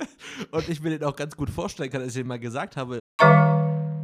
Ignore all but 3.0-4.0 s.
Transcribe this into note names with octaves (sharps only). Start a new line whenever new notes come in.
D#3 G3 B4 E5 A#5 C#6